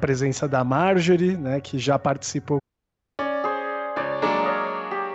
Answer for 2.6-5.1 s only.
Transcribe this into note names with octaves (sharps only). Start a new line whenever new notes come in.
C#4 D5
G#4 C5
C#2 C#5 D5
F#3 G#3 A#3 D4
C#5 D#5 F5
G4